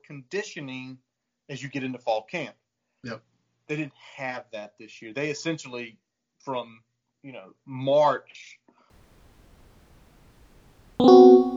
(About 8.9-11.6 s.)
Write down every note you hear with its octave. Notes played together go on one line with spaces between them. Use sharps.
B3 C4 F#4